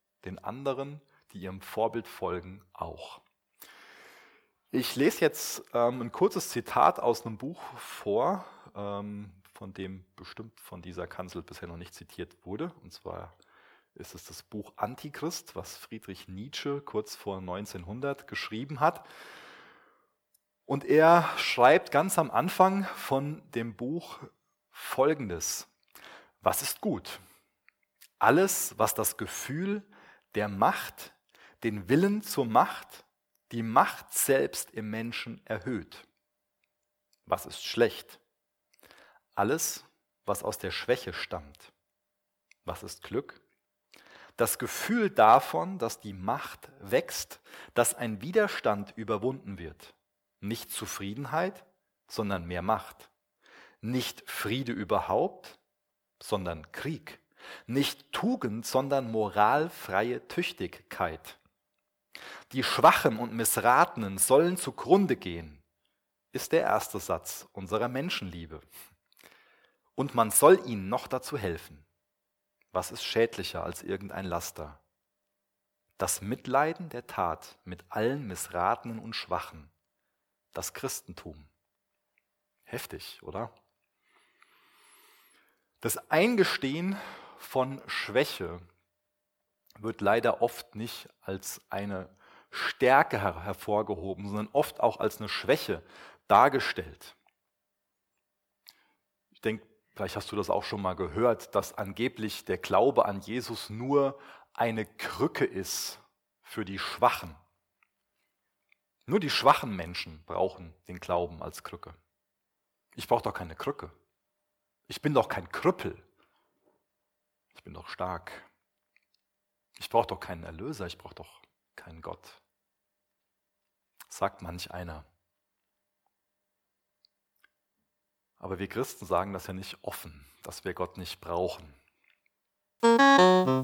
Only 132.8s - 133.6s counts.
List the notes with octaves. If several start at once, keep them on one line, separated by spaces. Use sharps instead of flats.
A#3
C#4
F#3
C3